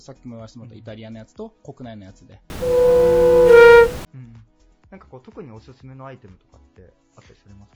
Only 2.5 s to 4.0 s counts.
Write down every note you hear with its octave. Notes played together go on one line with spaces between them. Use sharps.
F3 B4
A#4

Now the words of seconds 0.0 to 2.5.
さっきも言わせてもらったうんイタリアのやつと国内のやつで。